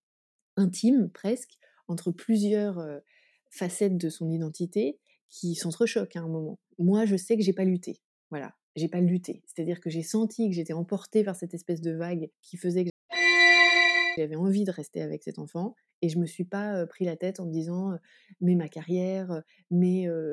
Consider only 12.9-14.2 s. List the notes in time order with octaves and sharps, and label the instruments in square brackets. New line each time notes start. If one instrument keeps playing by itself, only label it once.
[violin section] F4 B6 D7